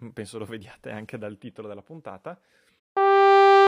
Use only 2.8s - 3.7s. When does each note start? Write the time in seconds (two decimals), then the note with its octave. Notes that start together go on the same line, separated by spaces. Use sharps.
2.98 G4